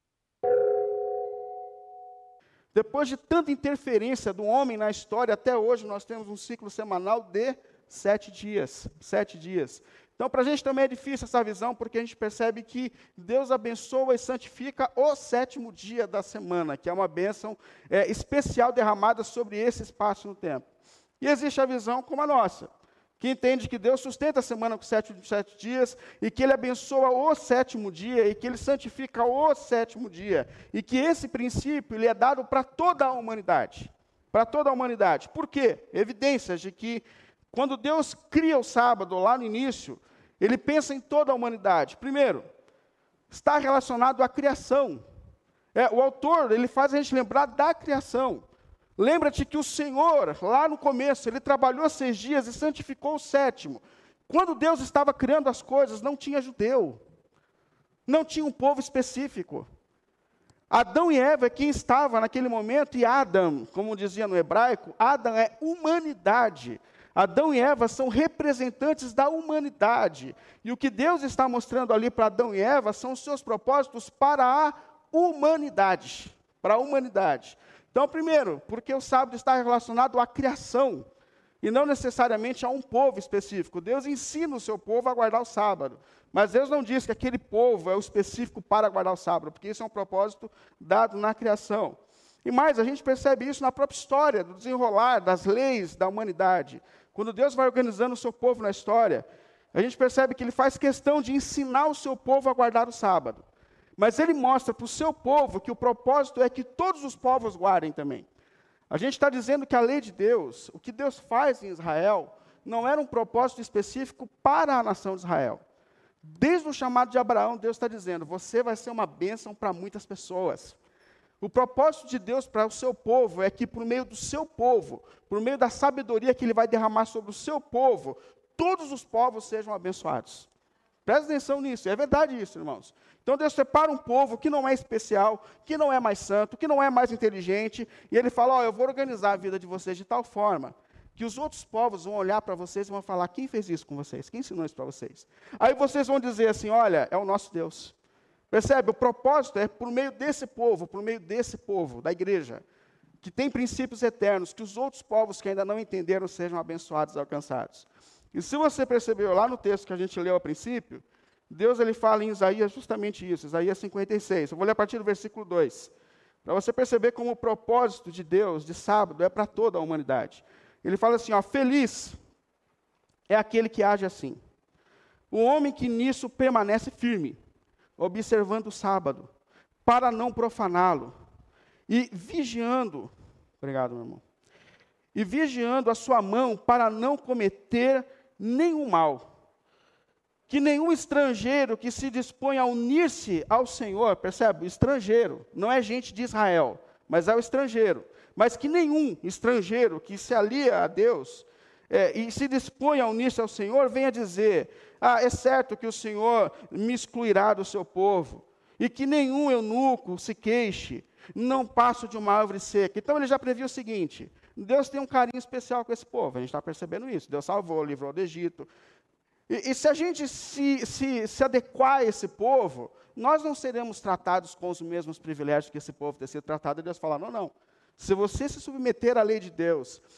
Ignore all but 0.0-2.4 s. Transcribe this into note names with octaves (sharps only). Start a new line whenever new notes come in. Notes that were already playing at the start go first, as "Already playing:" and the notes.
G#4 B4 C5 F#5
F#5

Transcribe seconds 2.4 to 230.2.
Depois de tanta interferência do homem na história, até hoje nós temos um ciclo semanal de sete dias. Sete dias. Então, para a gente também é difícil essa visão, porque a gente percebe que Deus abençoa e santifica o sétimo dia da semana, que é uma bênção é, especial derramada sobre esse espaço no tempo. E existe a visão como a nossa, que entende que Deus sustenta a semana com sete, sete dias, e que Ele abençoa o sétimo dia, e que Ele santifica o sétimo dia, e que esse princípio ele é dado para toda a humanidade. Para toda a humanidade. Por quê? Evidências de que quando Deus cria o sábado lá no início, ele pensa em toda a humanidade. Primeiro, está relacionado à criação. É, o autor, ele faz a gente lembrar da criação. Lembra-te que o Senhor, lá no começo, ele trabalhou seis dias e santificou o sétimo. Quando Deus estava criando as coisas, não tinha judeu. Não tinha um povo específico. Adão e Eva é quem estava naquele momento, e Adam, como dizia no hebraico, Adam é humanidade. Adão e Eva são representantes da humanidade. E o que Deus está mostrando ali para Adão e Eva são os seus propósitos para a humanidade. Para a humanidade. Então, primeiro, porque o sábado está relacionado à criação e não necessariamente a um povo específico. Deus ensina o seu povo a guardar o sábado. Mas Deus não diz que aquele povo é o específico para guardar o sábado, porque isso é um propósito dado na criação. E mais, a gente percebe isso na própria história, do desenrolar das leis da humanidade. Quando Deus vai organizando o seu povo na história, a gente percebe que ele faz questão de ensinar o seu povo a guardar o sábado. Mas ele mostra para o seu povo que o propósito é que todos os povos guardem também. A gente está dizendo que a lei de Deus, o que Deus faz em Israel, não era um propósito específico para a nação de Israel. Desde o chamado de Abraão, Deus está dizendo: você vai ser uma bênção para muitas pessoas. O propósito de Deus para o seu povo é que, por meio do seu povo, por meio da sabedoria que Ele vai derramar sobre o seu povo, todos os povos sejam abençoados. Presta atenção nisso, é verdade isso, irmãos. Então Deus separa um povo que não é especial, que não é mais santo, que não é mais inteligente, e Ele fala: Ó, oh, eu vou organizar a vida de vocês de tal forma que os outros povos vão olhar para vocês e vão falar: quem fez isso com vocês? Quem ensinou isso para vocês? Aí vocês vão dizer assim: olha, é o nosso Deus. Percebe? O propósito é por meio desse povo, por meio desse povo, da igreja, que tem princípios eternos, que os outros povos que ainda não entenderam sejam abençoados e alcançados. E se você percebeu lá no texto que a gente leu a princípio, Deus ele fala em Isaías justamente isso, Isaías 56. Eu vou ler a partir do versículo 2. Para você perceber como o propósito de Deus de sábado é para toda a humanidade. Ele fala assim: ó, feliz é aquele que age assim. O homem que nisso permanece firme, observando o sábado, para não profaná-lo, e vigiando, obrigado, meu irmão, e vigiando a sua mão para não cometer nenhum mal. Que nenhum estrangeiro que se dispõe a unir-se ao Senhor, percebe? Estrangeiro, não é gente de Israel, mas é o estrangeiro. Mas que nenhum estrangeiro que se alia a Deus é, e se dispõe a unir-se ao Senhor venha dizer: Ah, é certo que o Senhor me excluirá do seu povo, e que nenhum eunuco se queixe, não passo de uma árvore seca. Então ele já previu o seguinte: Deus tem um carinho especial com esse povo, a gente está percebendo isso. Deus salvou, livrou do Egito. E, e se a gente se, se, se adequar a esse povo, nós não seremos tratados com os mesmos privilégios que esse povo tem sido tratado, e Deus fala: não, não. Se você se submeter à lei de Deus,